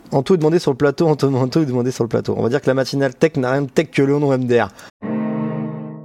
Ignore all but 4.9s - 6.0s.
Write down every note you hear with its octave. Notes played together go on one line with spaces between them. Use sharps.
C3 D#3 A3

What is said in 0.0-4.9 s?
Anto est demandé sur le plateau, Anto, Anto est demandé sur le plateau. On va dire que la matinale tech n'a rien de tech que le nom MDR.